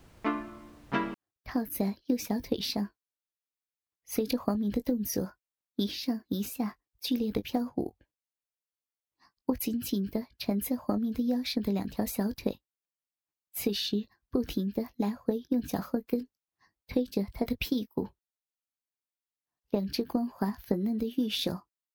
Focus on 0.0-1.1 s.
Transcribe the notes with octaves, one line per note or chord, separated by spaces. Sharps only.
A3 D4 F4
C#3 G3 A#3 E4